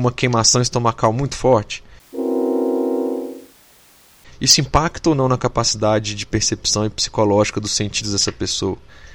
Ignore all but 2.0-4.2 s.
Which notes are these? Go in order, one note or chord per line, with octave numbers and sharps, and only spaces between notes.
C4 C#4 E4 F#4 A#4 B4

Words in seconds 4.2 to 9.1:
Isso impacta ou não na capacidade de percepção e psicológica dos sentidos dessa pessoa?